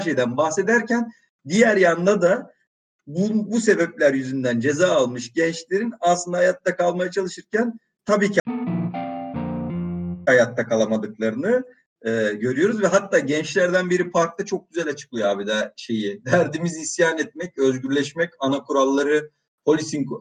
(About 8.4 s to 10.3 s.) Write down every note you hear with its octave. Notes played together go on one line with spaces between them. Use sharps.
A#3 B3 A4
A#2 D#3 F3 E4
C4 D5 F5 G5
F2 D3 A#3 C5 A#5
F2 F3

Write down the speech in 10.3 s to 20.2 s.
hayatta kalamadıklarını e, görüyoruz ve hatta gençlerden biri parkta çok güzel açıklıyor abi de şeyi. Derdimiz isyan etmek, özgürleşmek, ana kuralları polisin